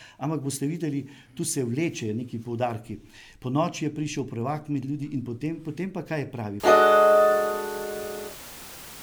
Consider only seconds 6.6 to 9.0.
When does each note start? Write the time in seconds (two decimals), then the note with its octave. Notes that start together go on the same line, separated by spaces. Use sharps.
6.63 G#3 D4 F#4 A4 D#5